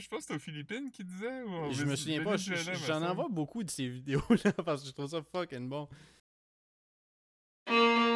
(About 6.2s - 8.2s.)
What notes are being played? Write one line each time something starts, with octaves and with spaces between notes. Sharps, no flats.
A#3